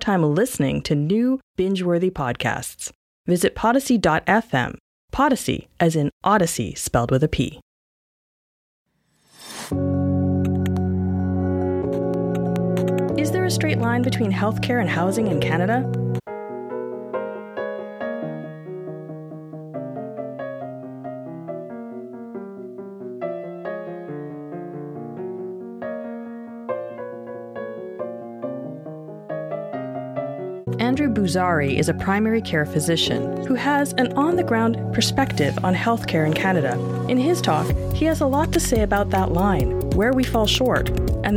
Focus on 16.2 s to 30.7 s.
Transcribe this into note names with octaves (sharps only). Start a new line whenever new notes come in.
G#3 G#4 A#4
B2
B2 A4 B4
G#3
G#3 A#4 C5
G#3
G#3 B4 C#5
G#3
A#3 C#5 D#5
D#3
D#3
F#3
D#3
D#3
D#3
D#3
C3 D5 E5
A3 D#5 F5
C3 D5 E5
C3 C#5 D#5
C3 D#5 F5
C3
C3 D#5 F5
E3
B2 D5 E5
A#3
B2
A#3
G3
B2
G3
B2
F3 D5 E5
F3
G#3 C#5 D#5
F3
D3
D3
F3
D3
A#2
F#3
F#3
A#3
A#3 C#5 D#5
A#3
A#3
A#3
A#2 C5 D5
A#2
B4 C#5
A#2
B4 C#5
A#2
A3 B4 C#5
F#3
A#2 C5 D5
A#2
C3 C5 D5
D#3
D#3
G#3
D#3 C#5 D#5
G#3 D5 E5
C3 D#5 F5
C3 D#5 F5
C#3 D5 E5
F#3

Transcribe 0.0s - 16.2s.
time listening to new binge-worthy podcasts. Visit podyssey.fm. Podyssey, as in Odyssey, spelled with a P. Is there a straight line between healthcare and housing in Canada?